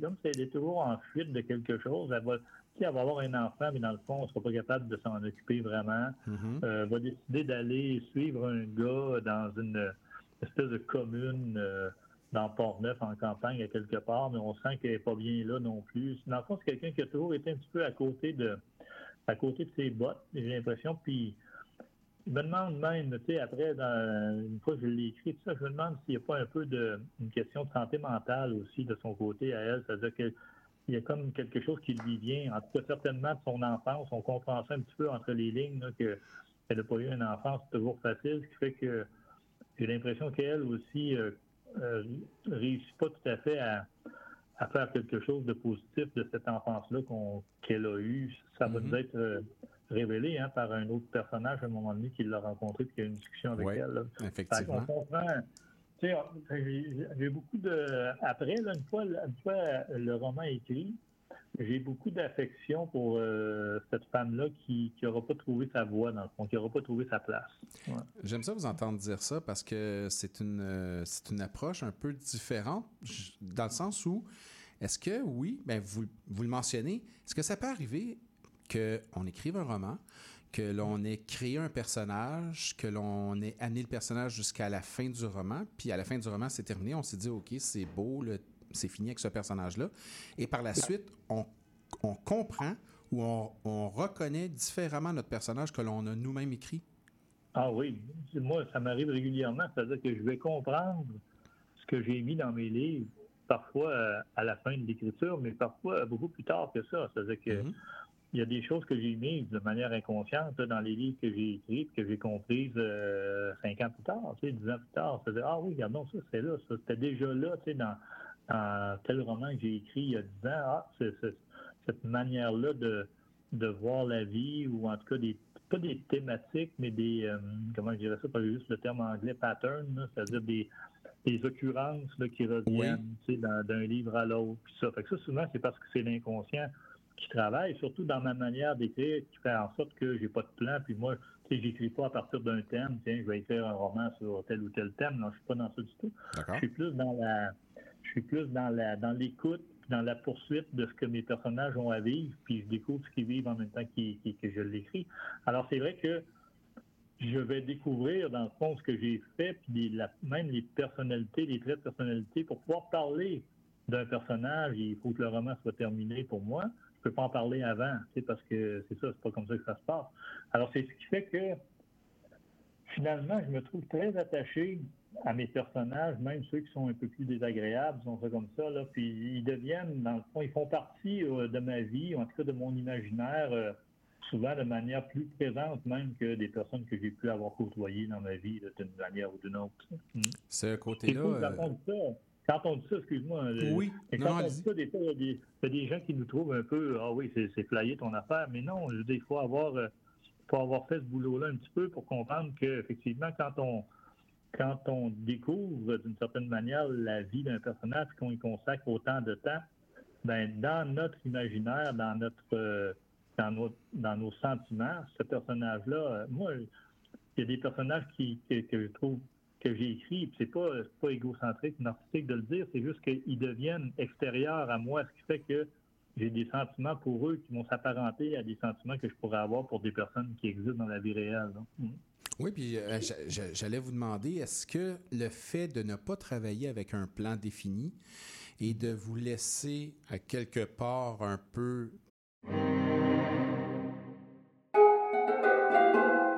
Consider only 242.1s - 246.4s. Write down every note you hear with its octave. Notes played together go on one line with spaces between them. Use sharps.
G2 C3 D#3 C4
G#4 F#5 G#5
F#5
A4 C5 F#5
G4 B4 C5 D#5
E4 F#4 G4 F5
E4 B4 C5 G#5